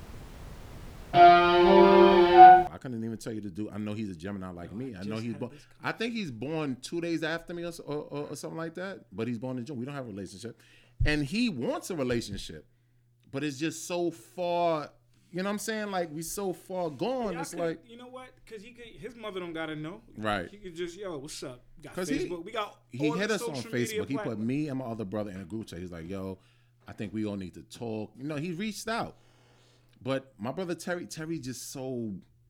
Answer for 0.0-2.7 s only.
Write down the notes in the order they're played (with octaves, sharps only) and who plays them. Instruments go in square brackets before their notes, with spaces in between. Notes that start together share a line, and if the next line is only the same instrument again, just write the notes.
[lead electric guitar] F3 [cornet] F5
[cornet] G3
F#5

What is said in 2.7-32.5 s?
I couldn't even tell you to do. I know he's a Gemini like me. Oh, I know he's born. I think he's born two days after me or, or, or, something like that. But he's born in June. We don't have a relationship, and he wants a relationship, but it's just so far. You know what I'm saying? Like we so far gone. Y'all it's could- like you know what? Because he could, his mother don't gotta know. Right. He could just yo, what's up? Got 'Cause he- we got he hit us on Facebook. He put me and my other brother in a group chat. He's like, "Yo, I think we all need to talk." You know, he reached out, but my brother Terry, Terry just so